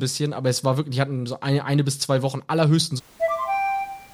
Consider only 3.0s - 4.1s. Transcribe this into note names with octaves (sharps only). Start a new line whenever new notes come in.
E5
D6
C6
G5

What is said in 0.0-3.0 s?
bisschen, aber es war wirklich, die hatten so eine, eine bis zwei Wochen allerhöchstens,